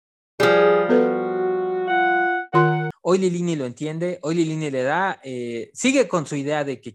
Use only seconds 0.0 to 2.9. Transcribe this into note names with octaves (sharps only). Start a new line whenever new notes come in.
F3 G3 G#4
B3 F#4 A4 B4
F4 F#5
D#3 F4 A#4 F#5 C6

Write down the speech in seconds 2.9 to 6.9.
Hoy Lilini lo entiende, hoy Lilini le da, eh, sigue con su idea de que